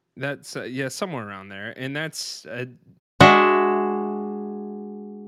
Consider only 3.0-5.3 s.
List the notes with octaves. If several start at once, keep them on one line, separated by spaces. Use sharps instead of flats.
G#3 D4 F#4 E5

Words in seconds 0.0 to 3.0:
That's uh, yeah, somewhere around there, and that's uh,